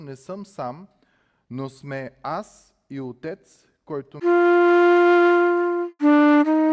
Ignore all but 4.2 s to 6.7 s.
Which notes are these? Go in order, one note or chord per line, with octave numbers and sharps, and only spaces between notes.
F4
D4
D#4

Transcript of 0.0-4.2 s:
не съм сам, но сме аз и Отец, който